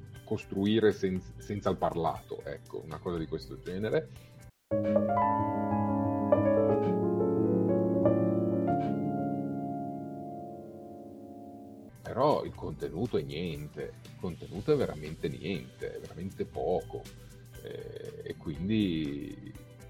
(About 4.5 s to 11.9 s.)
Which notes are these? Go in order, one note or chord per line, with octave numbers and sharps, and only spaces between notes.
G#2 C#5
C#5
G#3
D5
G#2 F5
B5
C#4 A5
G#2
G#3
G#2 G#5
C#4
G#2
G#3
D5
G#2
C#5
C#4 A4
A2 G#4
F#3
F4
C#4 A4
A2
B4
F#3
F4 C#5
C#4
C#5
A2 D5
F#3
F4
C#4
D3 F5
G#3
D3
C#4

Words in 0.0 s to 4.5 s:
costruire senza, senza il parlato, ecco, una cosa di questo genere